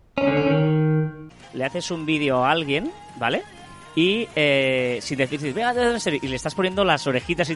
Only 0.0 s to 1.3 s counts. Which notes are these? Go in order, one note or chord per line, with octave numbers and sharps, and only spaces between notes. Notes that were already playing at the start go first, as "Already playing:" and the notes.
C#4
D3
C#4
D#3